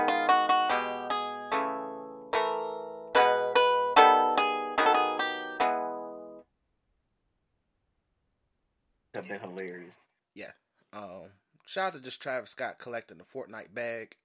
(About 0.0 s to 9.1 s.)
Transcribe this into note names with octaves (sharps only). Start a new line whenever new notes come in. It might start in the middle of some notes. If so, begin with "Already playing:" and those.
Already playing: D#3 G#3 B3
F4
F#4
F#4
B2 G#3 B3 G4
G#4
C#3 E3 A3
E3 A3 A#4
B2 G#3 B3 B4
B4
D#3 G3 B3 A4
G#4
D#3 F#3 B3 G#4
A4
G#4
G4
E3 G#3 B3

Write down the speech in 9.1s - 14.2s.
have been hilarious. Yeah. Um, shout out to just Travis Scott collecting the Fortnite bag.